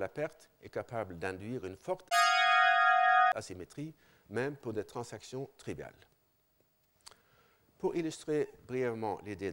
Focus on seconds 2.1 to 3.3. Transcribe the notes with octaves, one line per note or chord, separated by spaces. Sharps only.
F5 F#5 D#6 G#6 A#6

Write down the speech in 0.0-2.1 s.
la perte est capable d'induire une forte